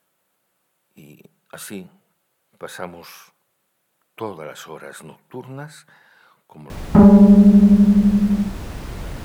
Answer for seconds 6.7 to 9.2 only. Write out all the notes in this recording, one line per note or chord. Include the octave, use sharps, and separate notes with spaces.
G3 G#3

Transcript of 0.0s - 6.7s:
Y así pasamos todas las horas nocturnas como